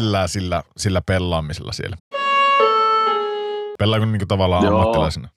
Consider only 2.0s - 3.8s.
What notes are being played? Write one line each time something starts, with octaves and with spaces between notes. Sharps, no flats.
C#5
A4
G#4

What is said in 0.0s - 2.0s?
elää sillä, sillä pelaamisella siellä?